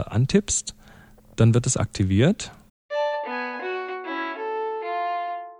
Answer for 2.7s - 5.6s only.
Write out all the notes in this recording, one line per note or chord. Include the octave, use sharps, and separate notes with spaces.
D5 A5
B3 G#5
F#4
C#4 E4
A4
F4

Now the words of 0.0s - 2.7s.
antippst, dann wird es aktiviert